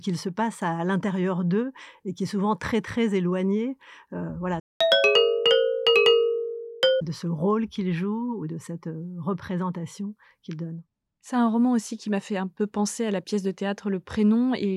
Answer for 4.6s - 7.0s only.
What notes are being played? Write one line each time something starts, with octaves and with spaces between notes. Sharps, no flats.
E5
C#5
G#4
A#4
A#4
C5
A#4
G#4
A#4
C5